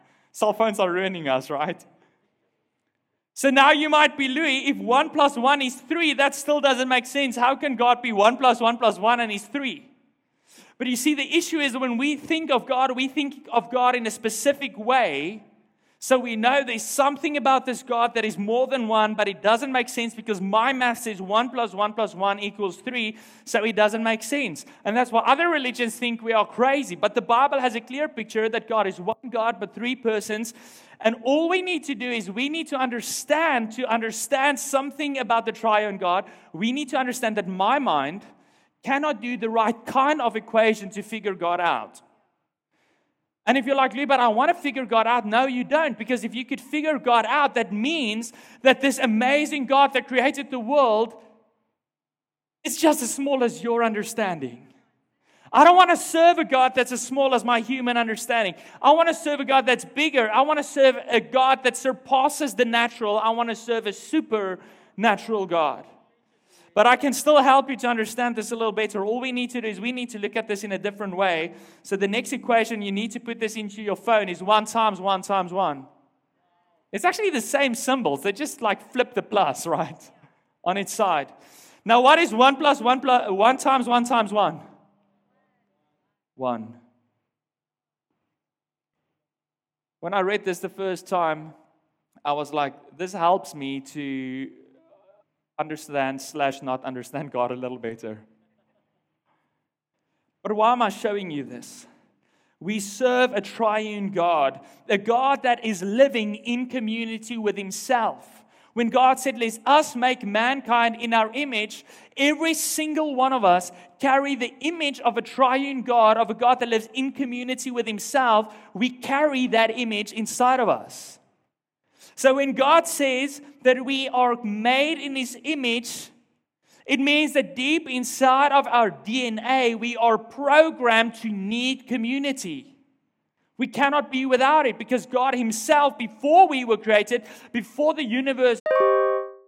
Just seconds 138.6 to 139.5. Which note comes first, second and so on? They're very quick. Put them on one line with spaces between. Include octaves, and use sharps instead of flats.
D#5 C5 C#6 G4